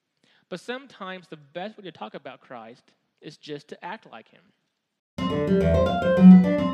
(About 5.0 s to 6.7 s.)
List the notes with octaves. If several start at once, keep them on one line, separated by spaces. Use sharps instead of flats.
C4
D3
G3
E2
C5
F5
C5
F#3
B4
D4
C4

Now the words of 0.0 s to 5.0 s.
But sometimes the best way to talk about Christ is just to act like him.